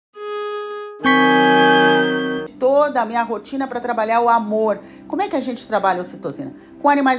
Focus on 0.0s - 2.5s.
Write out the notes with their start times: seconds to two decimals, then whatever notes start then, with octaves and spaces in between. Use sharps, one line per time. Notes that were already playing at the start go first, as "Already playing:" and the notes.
0.17 G#4
1.05 D#3 F#3 C4 G#5 C#6 G6 B6